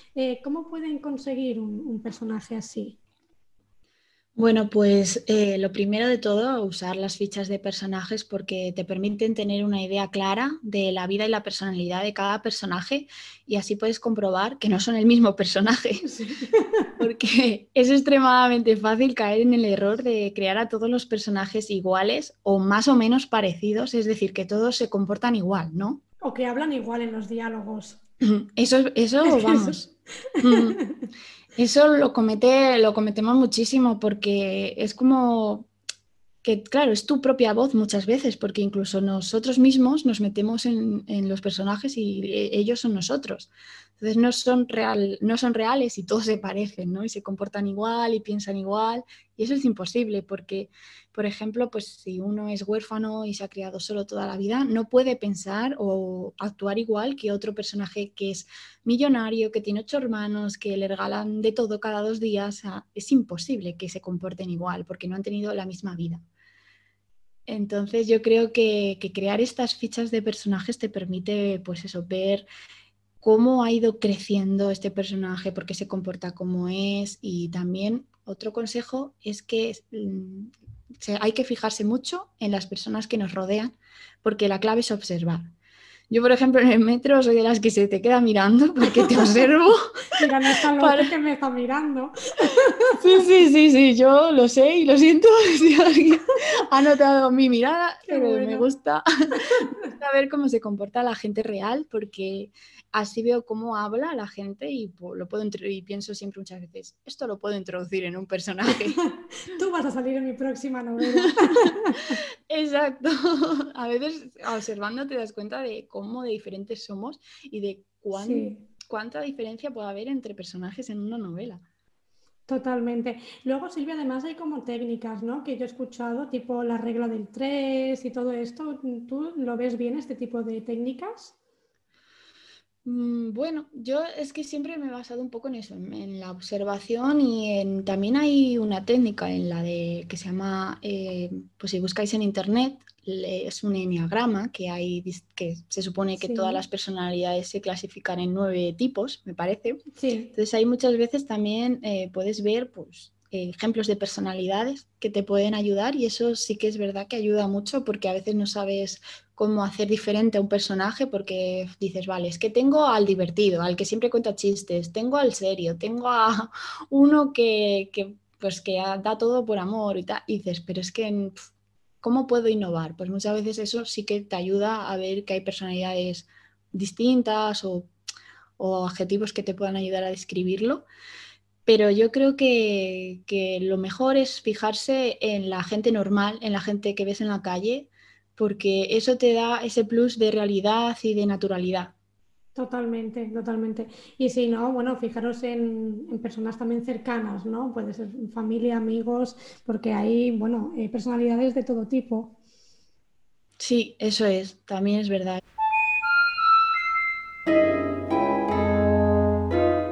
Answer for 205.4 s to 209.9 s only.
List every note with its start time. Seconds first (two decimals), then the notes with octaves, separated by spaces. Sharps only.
205.58 A5
205.72 D#7
206.03 F6
206.37 E6
206.75 C7
207.46 G1 F#2 E4 G#4 D#5
208.10 C#2 E4 G5 G#5
208.48 F2 G#3 G#4 A4
209.51 D#4 F4 B4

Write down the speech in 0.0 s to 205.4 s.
Eh, ¿Cómo pueden conseguir un personaje así? Bueno, pues eh, lo primero de todo, usar las fichas de personajes porque te permiten tener una idea clara de la vida y la personalidad de cada personaje y así puedes comprobar que no son el mismo personaje. Porque es extremadamente fácil caer en el error de crear a todos los personajes iguales o más o menos parecidos, es decir, que todos se comportan igual, ¿no? O que hablan igual en los diálogos. Eso, eso vamos. Eso lo, comete, lo cometemos muchísimo porque es como que, claro, es tu propia voz muchas veces, porque incluso nosotros mismos nos metemos en, en los personajes y ellos son nosotros. Entonces no son, real, no son reales y todos se parecen, ¿no? Y se comportan igual y piensan igual. Y eso es imposible porque, por ejemplo, pues si uno es huérfano y se ha criado solo toda la vida, no puede pensar o actuar igual que otro personaje que es millonario, que tiene ocho hermanos, que le regalan de todo cada dos días. es imposible que se comporten igual porque no han tenido la misma vida. Entonces yo creo que, que crear estas fichas de personajes te permite, pues eso, ver cómo ha ido creciendo este personaje, por qué se comporta como es y también otro consejo es que mm, hay que fijarse mucho en las personas que nos rodean porque la clave es observar. Yo, por ejemplo, en el metro soy de las que se te queda mirando porque te observo. Mira, no está para... que me está mirando. Sí, sí, sí, sí, yo lo sé y lo siento si alguien ha notado mi mirada, pero me gusta, me gusta ver cómo se comporta la gente real porque así veo cómo habla la gente y lo puedo y pienso siempre muchas veces, esto lo puedo introducir en un personaje. Tú vas a salir en mi próxima novela. Exacto. A veces observando te das cuenta de cómo de diferentes somos y de cuánta diferencia puede haber entre personajes en una novela. Totalmente. Luego, Silvia, además hay como técnicas, ¿no? Que yo he escuchado, tipo la regla del 3 y todo esto. ¿Tú lo ves bien, este tipo de técnicas? Mm, bueno, yo es que siempre me he basado un poco en eso, en, la observación y en, también hay una técnica en la de que se llama, eh, pues si buscáis en internet, es un enneagrama que hay, que se supone que todas las personalidades se clasifican en nueve tipos, me parece. Entonces ahí muchas veces también eh, puedes ver, pues ejemplos de personalidades que te pueden ayudar y eso sí que es verdad que ayuda mucho porque a veces no sabes cómo hacer diferente a un personaje porque dices, vale, es que tengo al divertido, al que siempre cuenta chistes, tengo al serio, tengo a uno que, pues que da todo por amor y tal, y dices, pero es que ¿cómo puedo innovar? Pues muchas veces eso sí que te ayuda a ver que hay personalidades distintas o, o adjetivos que te puedan ayudar a describirlo. Pero yo creo que, lo mejor es fijarse en la gente normal, en la gente que ves en la calle, porque eso te da ese plus de realidad y de naturalidad. Totalmente, totalmente. Y si no, bueno, fijaros en, personas también cercanas, ¿no? Puede ser familia, amigos, porque hay, bueno, eh, personalidades de todo tipo. Sí, eso es, también es verdad.